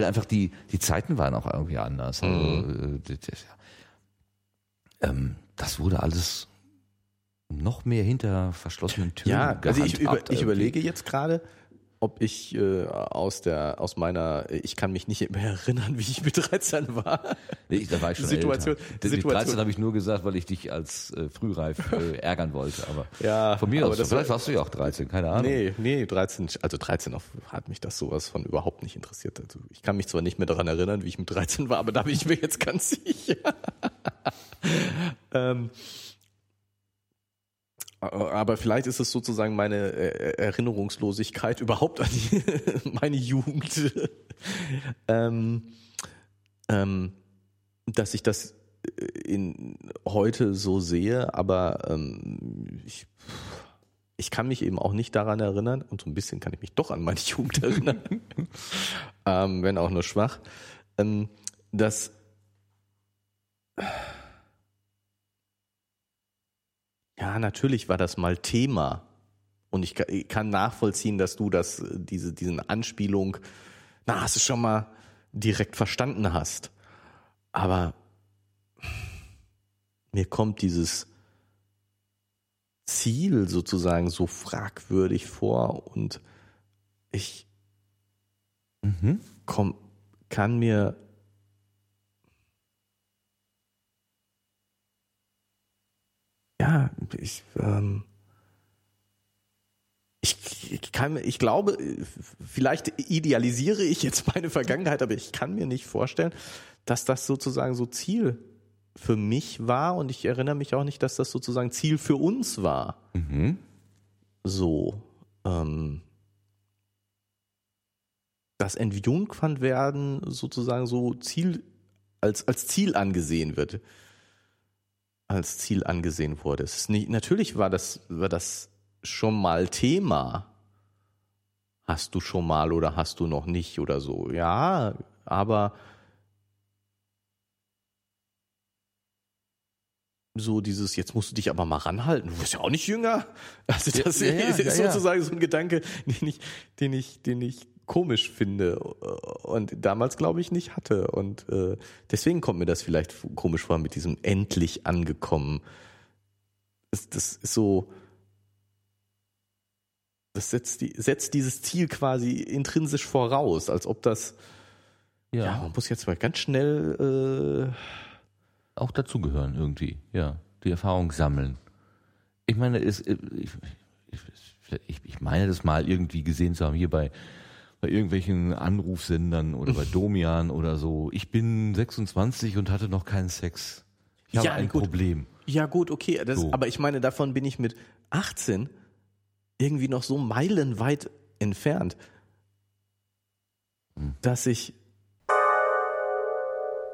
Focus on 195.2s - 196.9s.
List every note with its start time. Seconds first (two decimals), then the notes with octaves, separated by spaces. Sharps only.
195.29 G#4 A4 C5 D5 D#5 F#5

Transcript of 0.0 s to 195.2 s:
einfach die, die Zeiten waren auch irgendwie anders. Also, äh, das, das, ja. ähm, das wurde alles noch mehr hinter verschlossenen Türen Ja, also ich, über, ich überlege jetzt gerade, ob ich äh, aus der aus meiner ich kann mich nicht mehr erinnern, wie ich mit 13 war. Nee, ich- da war ich schon Situation- älter. Situation- 13 habe ich nur gesagt, weil ich dich als äh, frühreif äh, ärgern wollte. Aber Ja, von mir aus. das- Vielleicht warst du ja auch 13, keine Ahnung. Nee, nee, 13, also 13 auf, hat mich das sowas von überhaupt nicht interessiert. Also ich kann mich zwar nicht mehr daran erinnern, wie ich mit 13 war, aber da bin ich mir jetzt ganz sicher. ähm, aber vielleicht ist es sozusagen meine äh, Erinnerungslosigkeit überhaupt an die, meine Jugend, ähm, ähm, dass ich das in heute so sehe, aber ähm, ich, ich kann mich eben auch nicht daran erinnern, und so ein bisschen kann ich mich doch an meine Jugend erinnern, ähm, wenn auch nur schwach, ähm, dass ja, natürlich war das mal Thema. Und ich kann nachvollziehen, dass du das, diese, diesen Anspielung, na, hast du schon mal direkt verstanden hast. Aber mir kommt dieses Ziel sozusagen so fragwürdig vor und ich mhm. komm, kann mir ja, ich, ähm, ich, ich kann, ich glaube, vielleicht idealisiere ich jetzt meine Vergangenheit, aber ich kann mir nicht vorstellen, dass das sozusagen so Ziel für mich war und ich erinnere mich auch nicht, dass das sozusagen Ziel für uns war. Mhm. So, ähm, dass entjungfern werden sozusagen so Ziel als als Ziel angesehen wird, als Ziel angesehen wurde. Es ist nicht, natürlich war das war das schon mal Thema. Hast du schon mal oder hast du noch nicht oder so? Ja, aber so dieses, jetzt musst du dich aber mal ranhalten, du wirst ja auch nicht jünger. Also das ja, ja, ist ja, sozusagen so ein Gedanke, den ich, den ich, den ich komisch finde und damals glaube ich nicht hatte und äh, deswegen kommt mir das vielleicht komisch vor mit diesem endlich angekommen. Das, das ist so, das setzt, die, setzt dieses Ziel quasi intrinsisch voraus, als ob das, ja, ja man muss jetzt mal ganz schnell äh, auch dazugehören irgendwie, ja. Die Erfahrung sammeln. Ich meine, es, ich, ich, ich meine das mal irgendwie gesehen zu haben hier bei, bei irgendwelchen Anrufsendern oder bei Domian oder so. Ich bin 26 und hatte noch keinen Sex. Ich habe ja, ein gut. Problem. Ja gut, okay, das, so. aber ich meine, davon bin ich mit 18 irgendwie noch so meilenweit entfernt, hm. dass ich